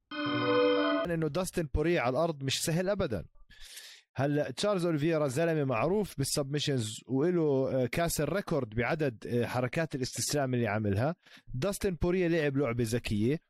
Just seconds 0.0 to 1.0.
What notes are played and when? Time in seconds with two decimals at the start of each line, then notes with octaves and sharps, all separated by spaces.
0.11 D4 C6 D#6
0.26 B2
0.42 B4
0.77 E5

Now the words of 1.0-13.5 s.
إنه داستن بوريه على الأرض مش سهل ابدا. هلا تشارلز أوليفيرا زلمة معروف بال submissions وله آه، كاسر record بعدد آه، حركات الاستسلام اللي عملها. داستن بوريه لعب لعبة ذكية